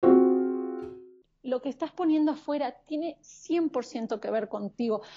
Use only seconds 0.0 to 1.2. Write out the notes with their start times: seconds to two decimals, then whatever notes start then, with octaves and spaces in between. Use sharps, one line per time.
0.03 C4 F4 F#4 G#4 C5